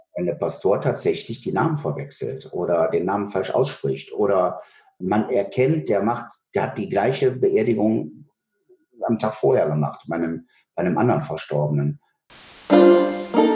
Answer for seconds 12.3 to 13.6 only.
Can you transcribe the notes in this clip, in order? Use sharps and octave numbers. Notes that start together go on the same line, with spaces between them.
G3 D4 F4 C5
A#3 D#4 A4